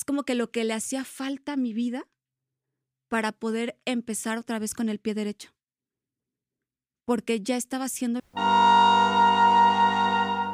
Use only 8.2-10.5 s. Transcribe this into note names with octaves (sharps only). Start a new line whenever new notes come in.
G2 B3 A#4 A#5